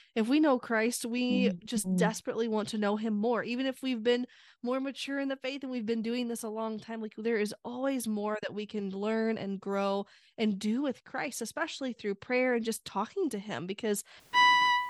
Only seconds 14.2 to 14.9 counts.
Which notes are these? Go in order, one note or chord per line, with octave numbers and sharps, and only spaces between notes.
B5